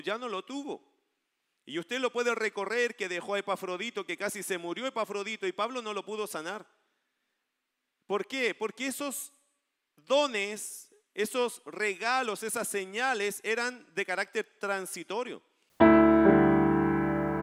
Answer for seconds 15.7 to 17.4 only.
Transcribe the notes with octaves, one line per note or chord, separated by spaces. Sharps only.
D2 E4
D3 G3